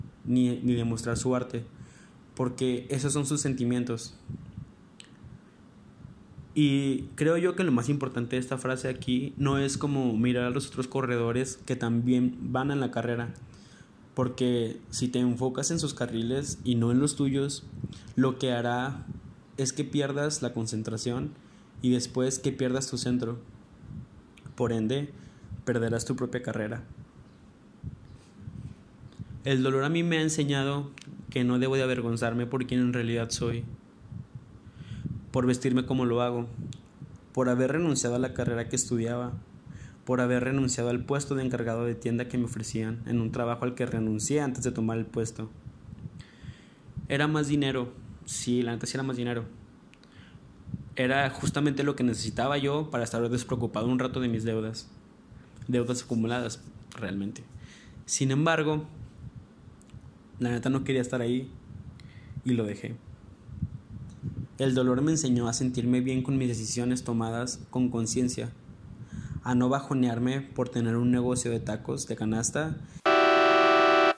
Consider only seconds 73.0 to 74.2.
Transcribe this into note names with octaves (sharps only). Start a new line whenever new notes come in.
E4 F#4 G4 D5 E5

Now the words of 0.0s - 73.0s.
ni, ni de mostrar su arte, porque esos son sus sentimientos. Y creo yo que lo más importante de esta frase aquí no es como mirar a los otros corredores que también van en la carrera, porque si te enfocas en sus carriles y no en los tuyos, lo que hará es que pierdas la concentración y después que pierdas tu centro. Por ende, perderás tu propia carrera. El dolor a mí me ha enseñado que no debo de avergonzarme por quien en realidad soy, por vestirme como lo hago, por haber renunciado a la carrera que estudiaba, por haber renunciado al puesto de encargado de tienda que me ofrecían en un trabajo al que renuncié antes de tomar el puesto. Era más dinero, sí, la neta sí era más dinero. Era justamente lo que necesitaba yo para estar despreocupado un rato de mis deudas. Deudas acumuladas, realmente. Sin embargo, la neta no quería estar ahí y lo dejé. El dolor me enseñó a sentirme bien con mis decisiones tomadas con conciencia a no bajonearme por tener un negocio de tacos de canasta